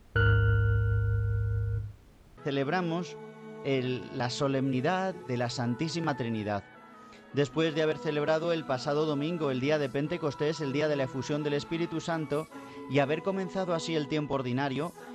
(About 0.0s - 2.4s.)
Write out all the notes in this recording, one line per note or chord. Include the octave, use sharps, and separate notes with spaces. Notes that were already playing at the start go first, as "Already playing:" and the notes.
A1 D2 G#2 A#4 F6 F#6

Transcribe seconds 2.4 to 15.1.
celebramos la solemnidad de la Santísima Trinidad. Después de haber celebrado el pasado domingo el día de Pentecostés, el día de la efusión del Espíritu Santo, y haber comenzado así el tiempo ordinario,